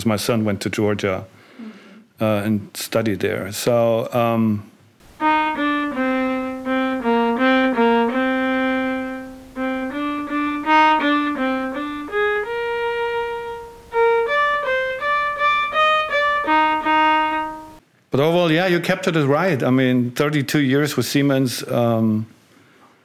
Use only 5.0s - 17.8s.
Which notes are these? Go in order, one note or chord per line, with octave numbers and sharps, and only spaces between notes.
D#4
D4
C4
C4
A#3
C4
A#3
C4
C4
D4
D4
D#4
D4
C4
D4
G#4
A#4
A#4
D5
C5
D5
D5
D#5
D5
D#4
D#4